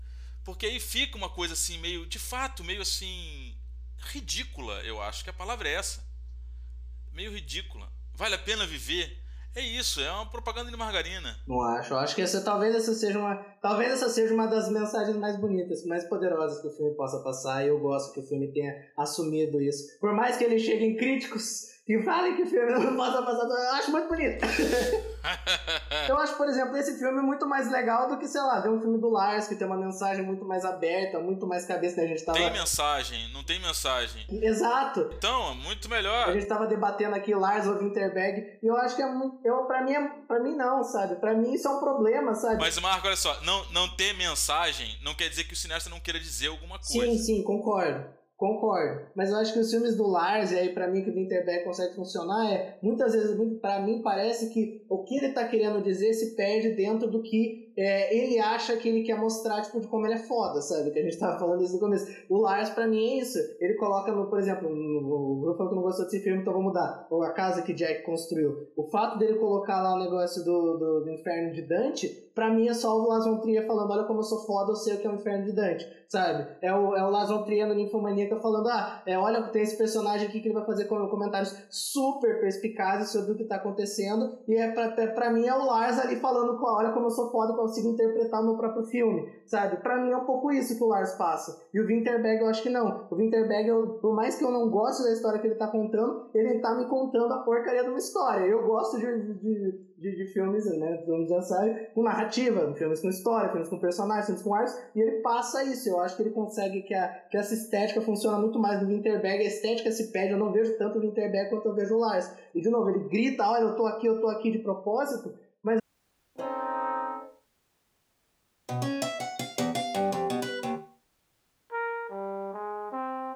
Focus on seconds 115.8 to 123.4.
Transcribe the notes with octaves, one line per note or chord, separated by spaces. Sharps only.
C4 C#4 D#4 A4 C5 D#5
B2
C#4
E5
F#5
F5
E2
F5
G2
F2
B2
B4
D#2
A#4
G3
G#3
C4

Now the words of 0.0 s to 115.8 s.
porque aí fica uma coisa assim, meio. De fato, meio assim. Ridícula, eu acho que a palavra é essa. Meio ridícula. Vale a pena viver? É isso, é uma propaganda de margarina. Não acho. Acho que essa, talvez essa seja uma. Talvez essa seja uma das mensagens mais bonitas, mais poderosas que o filme possa passar. E eu gosto que o filme tenha assumido isso. Por mais que ele chegue em críticos que falem que o filme não possa passar, eu acho muito bonito. eu acho, por exemplo, esse filme muito mais legal do que, sei lá, ver um filme do Lars, que tem uma mensagem muito mais aberta, muito mais cabeça que a gente tava. Tem mensagem, não tem mensagem. Exato. Então, muito melhor. A gente tava debatendo aqui Lars ou Winterberg, e eu acho que é muito. Eu, pra, mim, é, pra mim, não, sabe? Pra mim isso é um problema, sabe? Mas, Marco, olha só, não, não ter mensagem não quer dizer que o cineasta não queira dizer alguma coisa. Sim, sim, concordo. Concordo, mas eu acho que os filmes do Lars, e aí para mim que o Winterberg consegue funcionar, é muitas vezes, para mim parece que o que ele tá querendo dizer se perde dentro do que é, ele acha que ele quer mostrar, tipo, de como ele é foda, sabe? Que a gente tava falando isso no começo. O Lars, pra mim, é isso. Ele coloca, no, por exemplo, no, o Bruno falou que não gostou desse filme, então vou mudar. Ou a casa que Jack construiu. O fato dele colocar lá o negócio do, do, do inferno de Dante, pra mim é só o Lars von Trier falando, olha como eu sou foda, eu sei o que é o inferno de Dante, sabe? É o, é o Lars von Trier no Ninfomaníaca falando, ah, é, olha, tem esse personagem aqui que ele vai fazer comentários super perspicazes sobre o que tá acontecendo, e é pra, pra mim é o Lars ali falando, olha como eu sou foda, consigo interpretar o meu próprio filme, sabe? Para mim é um pouco isso que o Lars passa. E o Winterberg eu acho que não. O Winterberg, eu, por mais que eu não goste da história que ele tá contando, ele tá me contando a porcaria de uma história. Eu gosto de, de, de, de filmes, né? Vamos dizer assim, com narrativa, filmes com história, filmes com personagens, filmes com artes, e ele passa isso. Eu acho que ele consegue que, a, que essa estética funciona muito mais no Winterberg. A estética se pede, eu não vejo tanto o Winterberg quanto eu vejo o Lars. E de novo, ele grita, olha, eu tô aqui, eu tô aqui de propósito, mas